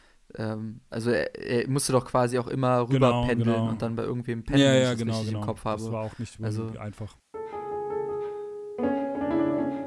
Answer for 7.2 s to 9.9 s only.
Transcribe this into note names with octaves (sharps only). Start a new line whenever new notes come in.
A4
G#4
G#4
A4
G#4
B3
C#4
C#4
D4
E4
D4
D4
C#4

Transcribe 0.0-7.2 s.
ähm, also er, er, musste doch quasi auch immer rüber genau, pendeln genau. und dann bei irgendwem pendeln, ja, ja, ich genau, das genau. im Kopf habe. Das war auch nicht also, einfach.